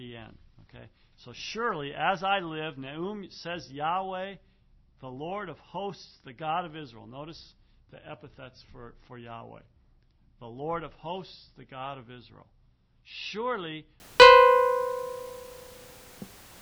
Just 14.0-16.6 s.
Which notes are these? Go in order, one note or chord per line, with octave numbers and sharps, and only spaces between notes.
B4 C5